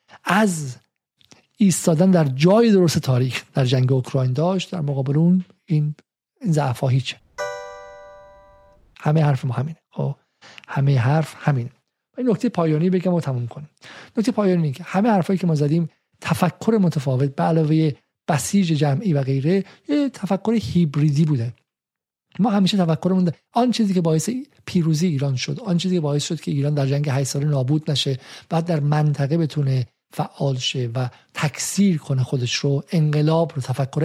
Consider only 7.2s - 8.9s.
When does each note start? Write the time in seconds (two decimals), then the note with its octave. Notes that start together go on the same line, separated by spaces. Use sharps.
7.38 B4 D5 G5